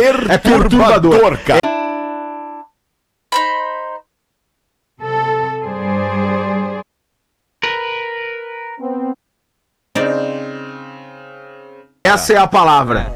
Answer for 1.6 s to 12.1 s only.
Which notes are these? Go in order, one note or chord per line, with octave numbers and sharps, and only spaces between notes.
D4 E4
D#4 C5 B5
C3 A4
G2 G3 G#4 C5 D5
A#4 B4
B3 C4
C#3 C4 D#4 C5 D5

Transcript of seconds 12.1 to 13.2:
Essa é a palavra.